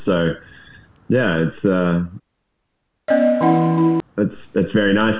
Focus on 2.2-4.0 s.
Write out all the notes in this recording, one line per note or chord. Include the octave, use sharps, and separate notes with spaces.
B3 C#4 D5 D#5
E3 C#4 E4 F#5
E4